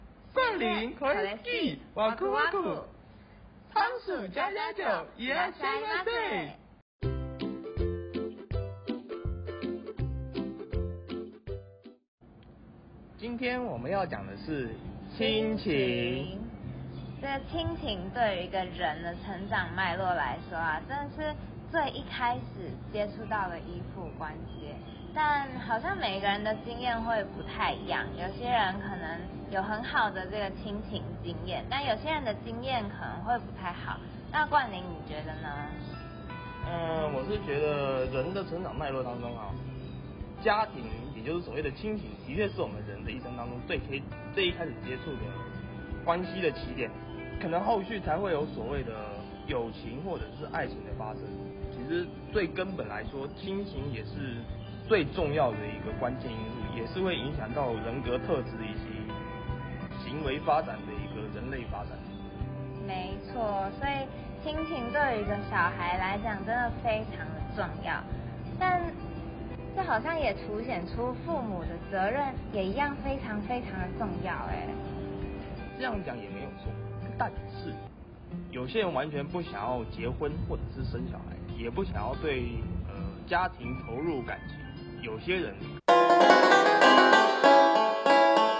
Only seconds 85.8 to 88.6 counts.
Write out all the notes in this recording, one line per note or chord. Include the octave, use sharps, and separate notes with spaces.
E3 F4
F4
G#3 C4 E4
F#4
F#4
E3 G4
G#4
G#3 C4 E4 G4
F#4
A3 G4
C#4 E4
A3
C#4 E4
A3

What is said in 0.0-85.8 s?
冠霖，可爱记，哇酷哇酷，仓鼠家家酒，いらっしゃいませ。今天我们要讲的是亲情。这个亲情对于一个人的成长脉络来说啊，真的是最一开始接触到的依附关系。但好像每个人的经验会不太一样，有些人可能有很好的这个亲情经验，但有些人的经验可能会不太好。那冠霖，你觉得呢？嗯，我是觉得人的成长脉络当中啊，家庭也就是所谓的亲情，的确是我们人的一生当中最可以最一开始接触的关系的起点。可能后续才会有所谓的友情或者是爱情的发生。其实最根本来说，亲情也是最重要的一个关键因素，也是会影响到人格特质以及行为发展的一个人类发展。没错，所以亲情对于一个小孩来讲真的非常的重要。但这好像也凸显出父母的责任也一样非常非常的重要。哎，这样讲也没有错。但是，有些人完全不想要结婚或者是生小孩，也不想要对呃家庭投入感情。有些人